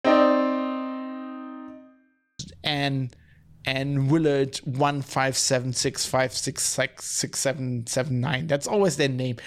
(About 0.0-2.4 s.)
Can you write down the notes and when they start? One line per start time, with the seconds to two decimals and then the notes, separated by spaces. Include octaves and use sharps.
0.04 C4 D#4 D5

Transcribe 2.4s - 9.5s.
Anne Anne Willard one five seven six five six six six seven seven nine. That's always their name.